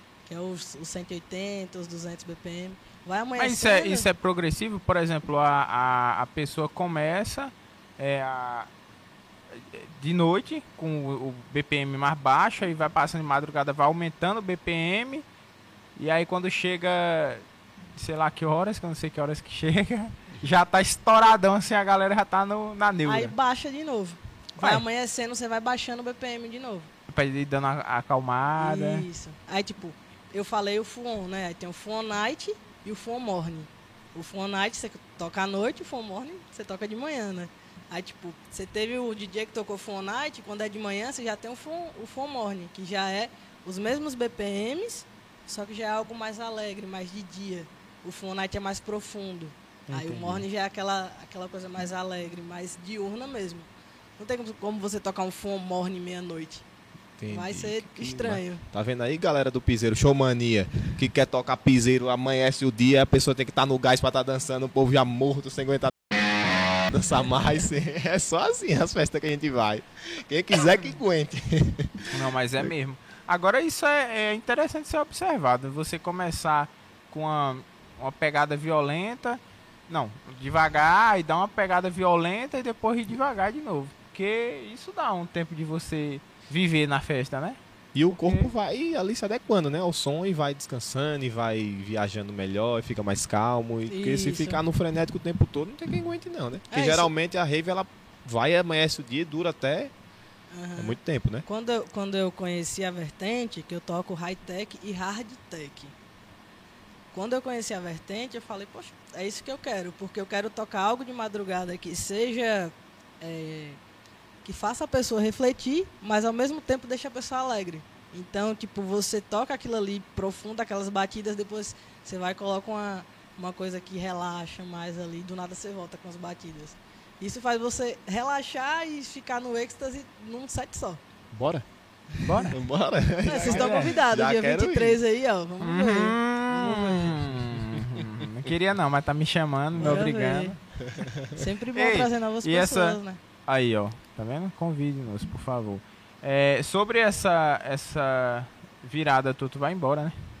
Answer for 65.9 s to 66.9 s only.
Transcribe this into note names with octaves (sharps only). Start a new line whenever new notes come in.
G#2
F#2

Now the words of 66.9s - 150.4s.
dançar mais. É só assim as festas que a gente vai. Quem quiser que aguente. Não, mas é mesmo. Agora isso é, é interessante ser observado. Você começar com uma, uma pegada violenta, não, devagar e dar uma pegada violenta e depois ir devagar de novo. Porque isso dá um tempo de você viver na festa, né? E o corpo vai ali se adequando, né, ao som e vai descansando e vai viajando melhor e fica mais calmo. E, porque se ficar no frenético o tempo todo, não tem quem aguente não, né? Porque É, geralmente a rave, ela vai, amanhece o dia dura até Aham. é muito tempo, né? Quando eu, quando eu conheci a vertente, que eu toco high-tech e hard-tech. Quando eu conheci a vertente, eu falei, poxa, é isso que eu quero, porque eu quero tocar algo de madrugada que seja. é, que faça a pessoa refletir, mas ao mesmo tempo deixa a pessoa alegre. Então, tipo, você toca aquilo ali profundo, aquelas batidas, depois você vai e coloca uma, uma coisa que relaxa mais ali, do nada você volta com as batidas. Isso faz você relaxar e ficar no êxtase num set só. Bora? Bora. Bora? É, vocês estão convidados, Já dia quero 23 aí, ó. Vamos ver. Hum, não queria não, mas tá me chamando, me obrigando. ver. Sempre bom Ei, trazer novas e pessoas, essa- né? Aí, ó. Tá vendo? Convide-nos, por favor. É, sobre essa, essa virada, tu, tu vai embora, né?